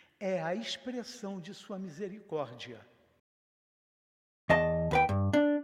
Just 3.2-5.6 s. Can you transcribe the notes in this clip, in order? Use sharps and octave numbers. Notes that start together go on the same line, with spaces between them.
E2 D#5 A5
D#2 B4 G5
G2
D4